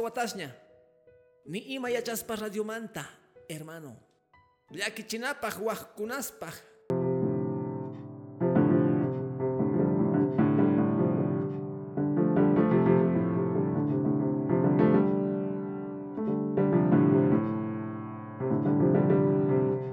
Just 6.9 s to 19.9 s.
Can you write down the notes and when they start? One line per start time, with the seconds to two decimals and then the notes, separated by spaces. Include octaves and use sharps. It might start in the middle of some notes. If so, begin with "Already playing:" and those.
Already playing: C3 F3
7.02 C3
7.22 A2 D3
8.40 C3 F3
8.55 A2 D3
8.70 C3 F3
9.00 C3
9.20 C3
9.40 C3
9.59 A2 D3
9.73 F3
9.79 D3 G3
9.99 A2
10.14 D3
10.18 C3
10.38 A2 D3
10.58 D3 G3
10.78 A2 D3
10.98 C3 F3
11.17 D3 G3
11.97 D3 G3
12.17 F3 A3
12.36 D3 G3
12.56 F3 A3
12.71 C3 F3
12.86 C3 F3
13.01 C3
13.15 A2
13.36 C3
13.55 D3 G3
13.75 A2 D3
13.90 C3
14.04 A2 D3
14.20 C3
14.49 C3 F3
14.64 D3 G3
14.79 F3 A3
14.94 D3 G3
16.17 A3
16.27 D3 G3
16.57 D3 G3
16.72 C3 F3
16.92 A2 D3
17.12 C3
17.32 A2
18.40 C3
18.50 A2 D3
18.65 D3 G3
18.80 C3 F3
18.94 D3 G3
19.09 D3 G3
19.49 C3
19.69 C3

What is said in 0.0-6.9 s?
watasña. Ni ima radio manta, hermano. Yaki chinapaj wajkunaspaj.